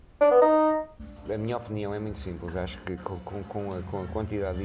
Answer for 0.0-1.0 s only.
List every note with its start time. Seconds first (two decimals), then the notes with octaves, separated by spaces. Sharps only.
0.21 D4
0.31 B3
0.42 D#4